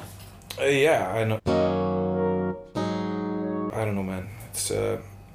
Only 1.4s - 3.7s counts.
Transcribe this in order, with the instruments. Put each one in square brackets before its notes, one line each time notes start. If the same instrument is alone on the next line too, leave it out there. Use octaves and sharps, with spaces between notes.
[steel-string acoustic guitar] F#2 D#3 F#3 A#3 C#4 [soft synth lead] D#5
[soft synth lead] A#4
[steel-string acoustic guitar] G#2 F#3 D#4 G#4
[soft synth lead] C#5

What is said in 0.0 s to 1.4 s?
yeah, I know.